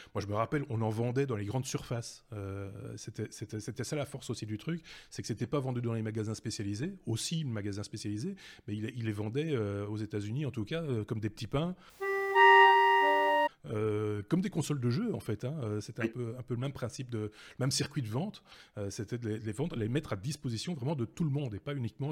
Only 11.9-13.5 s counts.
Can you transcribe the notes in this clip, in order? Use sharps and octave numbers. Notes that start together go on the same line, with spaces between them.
G4
G4 A#5
G4
D4